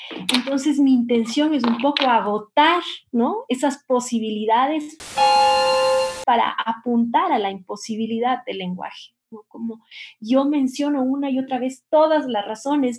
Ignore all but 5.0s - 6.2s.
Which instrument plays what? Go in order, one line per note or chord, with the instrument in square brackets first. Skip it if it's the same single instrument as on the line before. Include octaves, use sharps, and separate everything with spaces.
[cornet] C5 [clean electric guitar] G#5 [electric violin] A5 F6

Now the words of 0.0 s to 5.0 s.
Entonces mi intención es un poco agotar, ¿no? Esas posibilidades